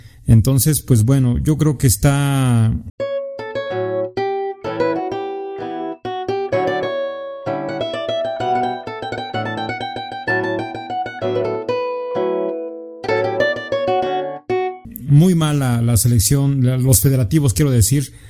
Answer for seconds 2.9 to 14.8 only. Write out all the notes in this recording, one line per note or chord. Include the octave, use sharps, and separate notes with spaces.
C#5
A4
C#5
A2 F#3 C#4
G4
A2 E3 G3 C#4 E4 A4
B4
F#4
G4
E3 B3 E4
F#4
G4
D3 F#3 C#4 E4 C#5
D5
C#5
D3 G3 C#4 E4
F#5
E5
D5
E5
G5
B2 G3 B3 F#5
F#5
G5
A4
G5
F#5
G5
A2 E3 A3 D4 F#5
A5
G5
F#5
G5
G5
G5
A2 F#3 C#4 E4 A5
A5
G5
G5
F#5
F#5
A2 F#3 B3 D4 E5
B4
A4
B4
F#3 A3 C#4 E4
G4
A2 F#3 C#4 E4 A4
G4
D5
D5
C#5
F#4
D3 G3 C#4 F#4
F#4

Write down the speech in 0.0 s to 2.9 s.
Entonces, pues bueno, yo creo que está